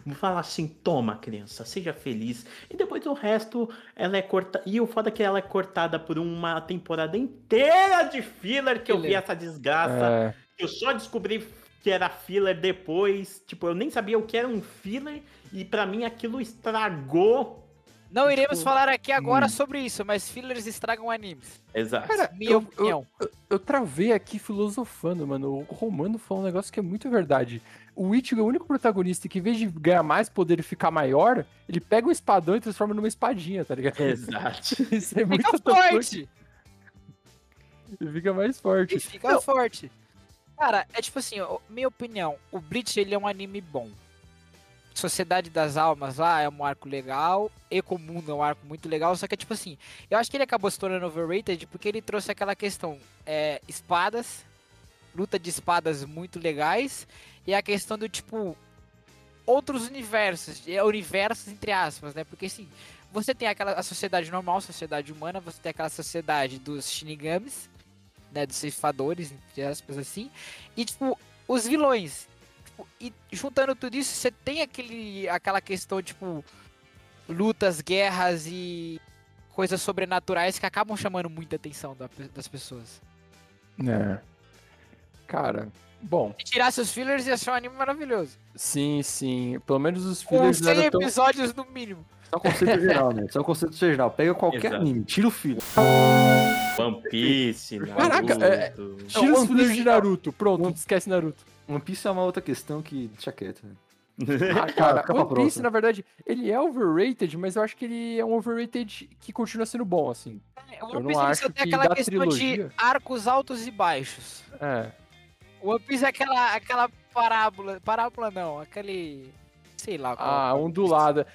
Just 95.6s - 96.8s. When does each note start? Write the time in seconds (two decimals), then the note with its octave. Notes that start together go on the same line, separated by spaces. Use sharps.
95.77 C3 A3 F#5